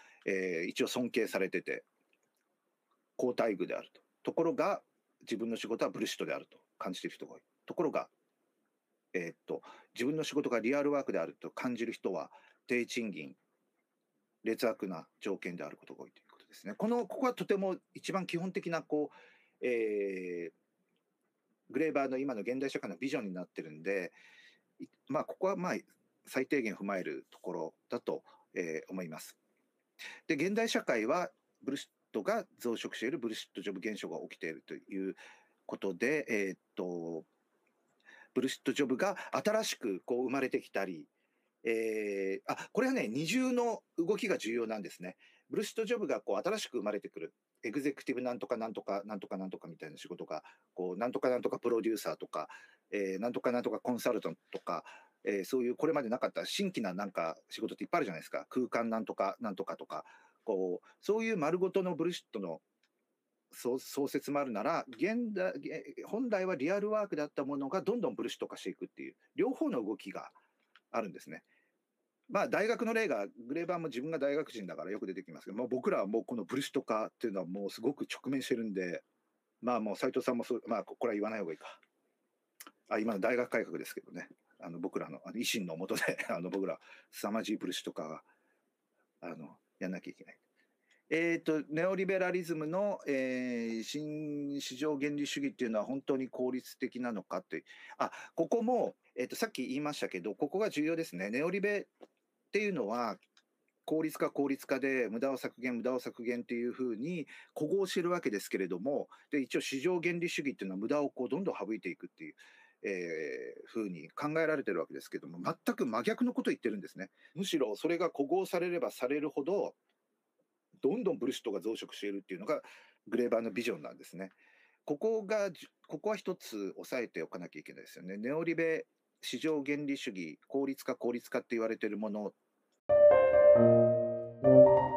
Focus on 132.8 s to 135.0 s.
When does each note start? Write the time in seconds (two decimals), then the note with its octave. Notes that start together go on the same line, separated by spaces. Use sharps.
132.89 D5
133.11 C5
133.33 D5
133.56 A#2 D#5
134.44 C3 D5
134.55 D5
134.66 A#5
134.77 A#5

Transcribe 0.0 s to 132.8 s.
えー一応尊敬されてて好待遇であると。ところが自分の仕事はブルシットであると感じてる人が多い。ところが、えーっと自分の仕事がリアルワークであると感じる人は低賃金劣悪な条件であることが多いということですね。このここはとても一番基本的なこう、えーグレーバーの今の現代社会のビジョンになってるんで、まあ、ここはまあ最低限踏まえるところだと、えー思います。で、現代社会はブルシットが増殖しているブルシットジョブ現象が起きているということで、えーっと、ブルシットジョブが新しくこう生まれてきたり、えーあこれはね、二重の動きが重要なんですね。ブルシットジョブがこう新しく生まれてくる。エグゼクティブなんとかなんとかなんとかなんとかみたいな仕事が、こうなんとかなんとかプロデューサーとか、えーなんとかなんとかコンサルタントとか、えーそういうこれまでなかった新規ななんか仕事っていっぱいあるじゃないですか。空間なんとかなんとかとか、こうそういう丸ごとのブルシットの創創設もあるなら現代本来はリアルワークだったものがどんどんブルシット化していくっていう両方の動きがあるんですね。まあ大学の例がグレーバーも自分が大学人だからよく出てきますけど、もう僕らはもうこのブルシット化っていうのはもうすごく直面してるんでまあもう斉藤さんもそうまあこれは言わない方がいいか。あ今の大学改革ですけどねあの僕らのあの維新のもとで あの僕ら凄まじいブルシット化あのやんなきゃいけない。えー、とネオリベラリズムの、えー新市場原理主義っていうのは本当に効率的なのかってあここも、えー、とさっき言いましたけどここが重要ですねネオリベっていうのは効率化効率化で無駄を削減無駄を削減っていうふうに古豪してるわけですけれどもで一応市場原理主義っていうのは無駄をこうどんどん省いていくっていう。えーふうに考えられてるわけですけども全く真逆のことを言ってるんですねむしろそれが古豪されればされるほどどんどんブルシットが増殖しているっていうのがグレーバーのビジョンなんですね。ここがここは一つ押さえておかなきゃいけないですよね。ネオリベ市場原理主義効率化効率化って言われているもの